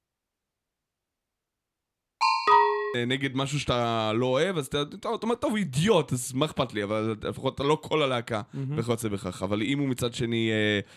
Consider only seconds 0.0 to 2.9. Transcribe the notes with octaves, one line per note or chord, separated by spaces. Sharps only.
A5 A#5 C6
G#4 A#5 B5 D#6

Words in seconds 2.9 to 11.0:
נגד משהו שאתה לא אוהב, אז אתה אתה אומר, טוב, אידיוט, אז מה אכפת לי, אבל לפחות אתה לא כל הלהקה וכיוצא בכך. אבל אם הוא מצד שני אה,